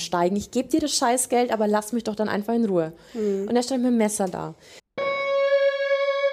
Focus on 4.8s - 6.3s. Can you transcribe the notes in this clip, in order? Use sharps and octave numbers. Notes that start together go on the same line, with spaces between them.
C#5